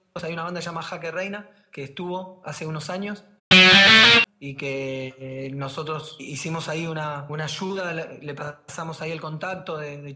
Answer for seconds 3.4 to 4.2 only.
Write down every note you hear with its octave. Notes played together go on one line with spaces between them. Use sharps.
F#3
G3
A3
A#3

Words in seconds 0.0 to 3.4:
hay una banda llamada Jaque Reina, que estuvo hace unos años